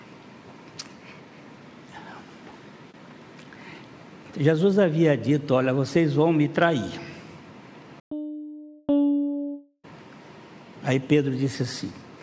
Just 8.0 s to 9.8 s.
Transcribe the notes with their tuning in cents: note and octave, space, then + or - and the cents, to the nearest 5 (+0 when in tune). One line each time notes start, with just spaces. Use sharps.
D4 +40
D4 -45